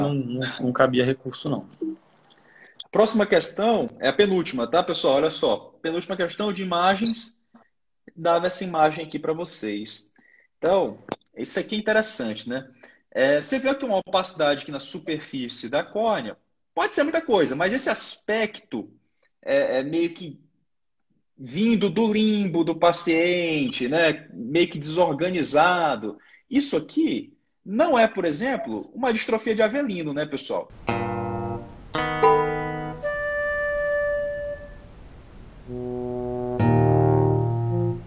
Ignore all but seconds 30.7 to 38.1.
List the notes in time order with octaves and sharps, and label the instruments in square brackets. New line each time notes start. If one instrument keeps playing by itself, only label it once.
[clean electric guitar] G2 A#2
D#3 B3
[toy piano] A4 G5 B5
[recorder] D5
[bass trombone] B2
[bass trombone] D#2 [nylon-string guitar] A#2
[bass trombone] F3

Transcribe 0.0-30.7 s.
não, não, não cabia recurso, não. Próxima questão é a penúltima, tá, pessoal? Olha só. Penúltima questão de imagens. Dava essa imagem aqui para vocês. Então, isso aqui é interessante, né? É, você vê que uma opacidade aqui na superfície da córnea pode ser muita coisa, mas esse aspecto é, é meio que vindo do limbo do paciente, né? meio que desorganizado. Isso aqui não é, por exemplo, uma distrofia de avelino, né, pessoal?